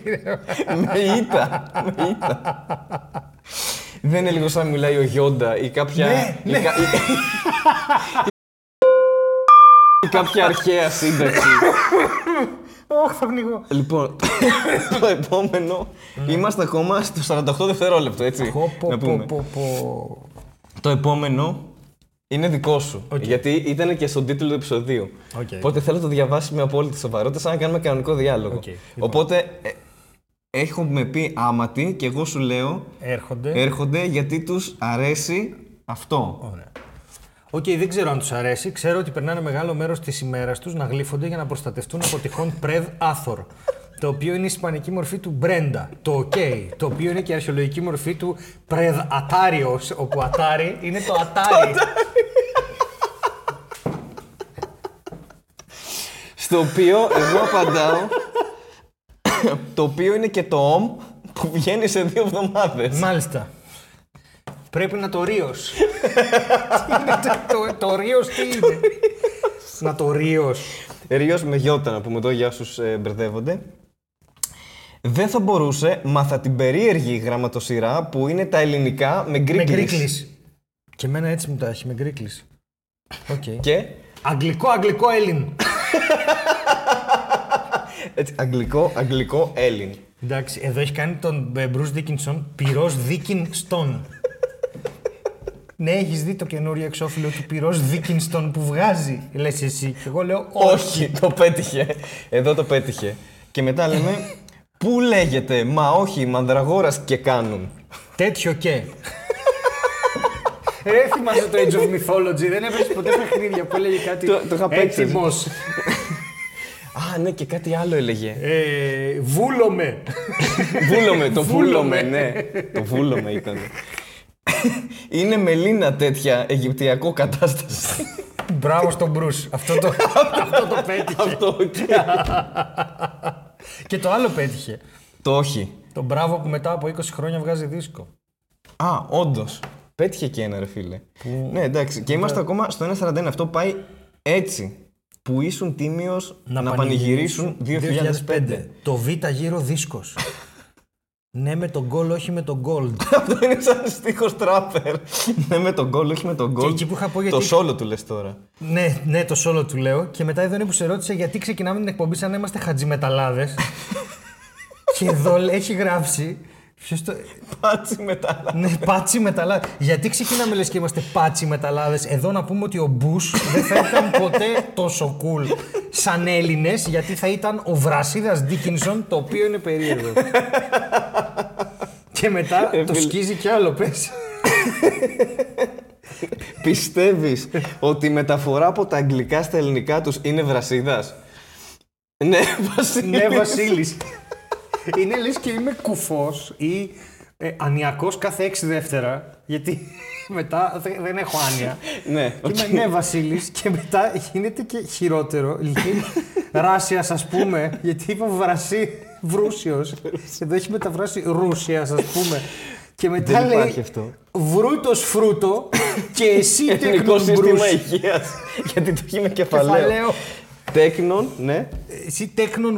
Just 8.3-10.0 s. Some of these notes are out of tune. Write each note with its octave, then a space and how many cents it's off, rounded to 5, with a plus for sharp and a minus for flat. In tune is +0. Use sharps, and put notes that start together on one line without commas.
C5 -20
D6 +30